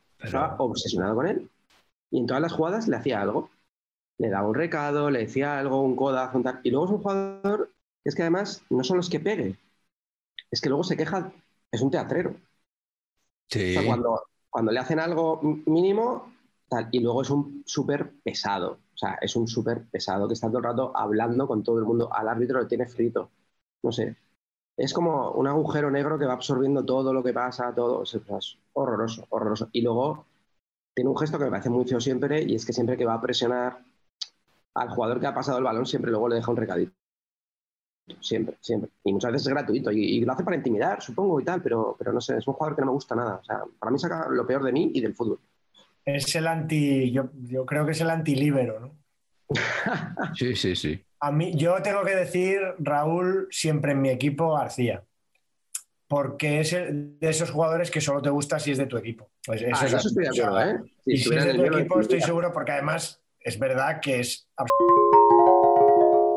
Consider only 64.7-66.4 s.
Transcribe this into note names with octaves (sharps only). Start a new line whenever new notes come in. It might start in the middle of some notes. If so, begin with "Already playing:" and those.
Already playing: C#5 C6
F4
C6
G#4
G#4 A#5
F4 G#5
F5
C#5 F#5
G#4 F5
F5
G#4
F5
F4 D#5
G#4 F5